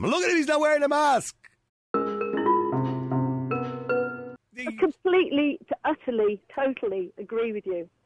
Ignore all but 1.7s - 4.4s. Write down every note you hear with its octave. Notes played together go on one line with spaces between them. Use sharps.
G#3 A#4
A#4
G#3 E4
F4
C3
C3
B3 A#4
B3 B4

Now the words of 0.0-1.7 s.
Look at him, he's not wearing a mask.